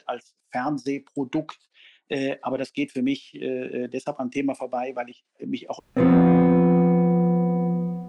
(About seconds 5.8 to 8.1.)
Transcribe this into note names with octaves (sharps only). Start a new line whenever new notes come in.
F3 B3 C4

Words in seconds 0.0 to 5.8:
als Fernsehprodukt. aber das geht für mich deshalb am Thema vorbei, weil ich mich auch